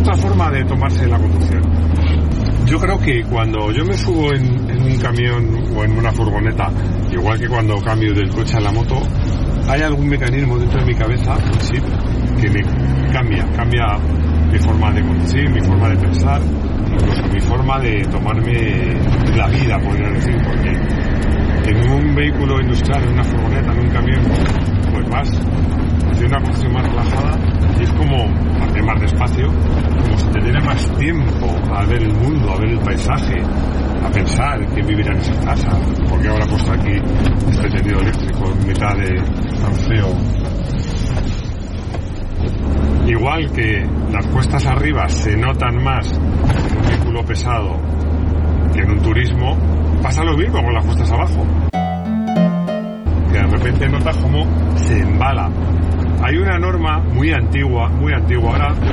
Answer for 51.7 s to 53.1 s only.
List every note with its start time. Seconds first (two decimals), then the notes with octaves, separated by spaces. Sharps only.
51.73 F2 E5 F#5
52.05 A3
52.27 F#5
52.36 F3 D#5 F5
52.67 A3 D#5 F5